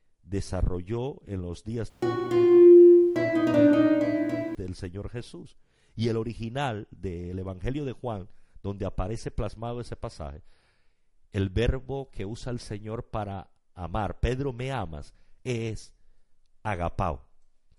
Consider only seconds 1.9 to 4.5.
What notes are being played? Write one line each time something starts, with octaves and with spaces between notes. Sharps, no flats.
F#4
F4
E4
D#4
D#4
D4
D#4
E4
E4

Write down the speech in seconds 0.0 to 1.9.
desarrolló en los días